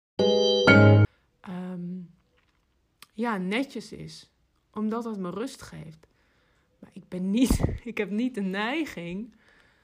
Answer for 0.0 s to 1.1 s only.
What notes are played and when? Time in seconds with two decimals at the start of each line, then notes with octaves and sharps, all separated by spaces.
0.19 G#3 G4 B4
0.67 G#2 D#3 G#3 C#4 F6 C#7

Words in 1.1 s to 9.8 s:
ehm, ja, netjes is. Omdat dat me rust geeft. Maar ik, ben niet, ik heb niet de neiging